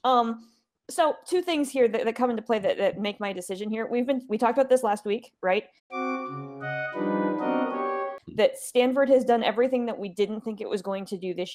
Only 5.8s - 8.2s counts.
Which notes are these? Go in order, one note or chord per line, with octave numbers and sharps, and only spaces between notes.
C4 F#4 D6
C#3
D#5 F#5
F3 G3 D4 D#4 B4
B3 C4 D4 F#4 A#4 D#5
G4 C#5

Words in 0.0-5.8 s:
Um, so two things here that, that come into play that, that make my decision here. We've been we talked about this last week, right?